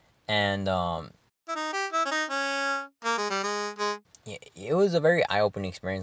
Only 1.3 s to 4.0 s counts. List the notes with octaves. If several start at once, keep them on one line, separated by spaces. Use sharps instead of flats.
E4
D#4
G4
E4
C#4
D#4
C#4
A#3
G#3
G3
G#3
G#3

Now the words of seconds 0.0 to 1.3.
and um,